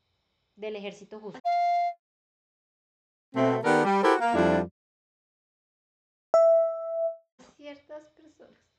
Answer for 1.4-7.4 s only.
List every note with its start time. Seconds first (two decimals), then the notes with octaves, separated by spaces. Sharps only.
1.44 F5
3.35 B2 A3 C4
3.64 D#3 B3 G4 A4 A#4 D5
3.85 G3
4.03 E4 F#4 G4 A4 A#4 C5
4.20 A#3
4.34 F2 F3 G3 D4 E4 D5
6.34 E5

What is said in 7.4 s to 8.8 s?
A ciertas personas.